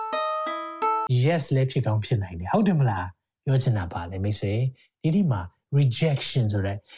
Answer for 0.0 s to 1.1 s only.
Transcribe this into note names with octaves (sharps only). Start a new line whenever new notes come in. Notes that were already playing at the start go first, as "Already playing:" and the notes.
Already playing: A4
D#5
E4
A4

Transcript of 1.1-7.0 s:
yes လည်းဖြစ်ကောင်းဖြစ်နိုင်တယ်ဟုတ်တယ်မလား ပြောချင်တာပါလေမိတ်ဆွေဒီဒီမှာ rejection ဆိုတဲ့